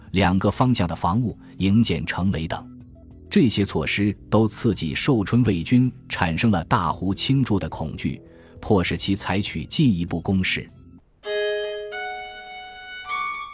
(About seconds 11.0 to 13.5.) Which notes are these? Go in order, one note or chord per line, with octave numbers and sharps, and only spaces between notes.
G#4 D#5
F#5
C#6 D6